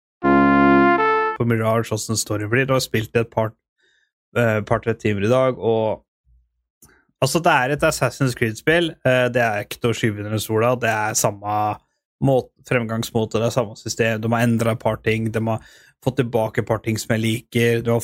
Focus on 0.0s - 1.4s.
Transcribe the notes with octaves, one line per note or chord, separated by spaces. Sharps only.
C#2 F4
A4